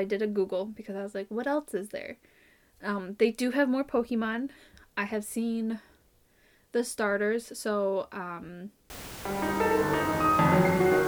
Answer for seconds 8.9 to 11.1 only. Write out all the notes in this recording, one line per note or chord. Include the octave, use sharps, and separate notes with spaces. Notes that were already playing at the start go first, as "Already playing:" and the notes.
G3
D#4
A4
G1
D#4
E1
D#6
F2
F#3
C7
F#4
D#3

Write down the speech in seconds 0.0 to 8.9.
did a Google because I was like, what else is there? Um, they do have more Pokemon. I have seen the starters, so um,